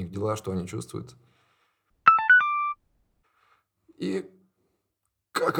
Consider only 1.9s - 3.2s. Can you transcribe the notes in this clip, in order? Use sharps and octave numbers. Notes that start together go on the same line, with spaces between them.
E6
A5
F#6
D6